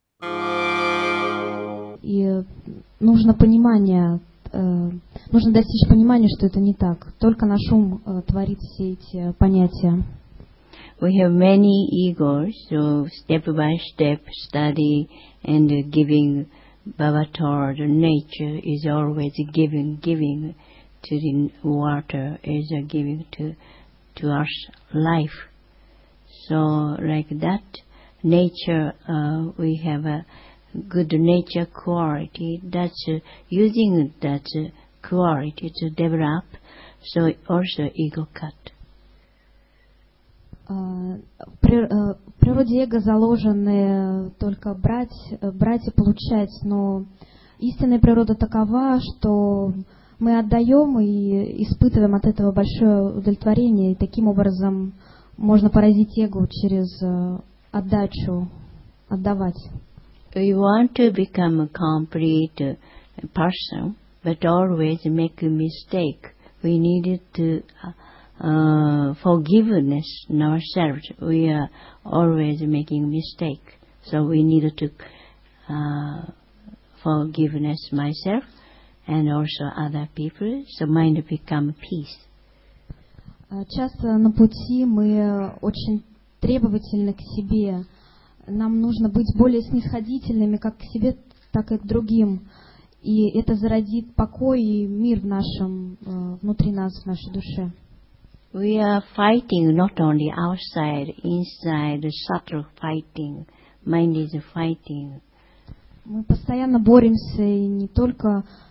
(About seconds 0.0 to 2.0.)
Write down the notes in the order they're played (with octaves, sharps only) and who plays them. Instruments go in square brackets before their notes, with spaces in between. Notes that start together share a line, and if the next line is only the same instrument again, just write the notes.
[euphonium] G#2 [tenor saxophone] F3 [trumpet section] D6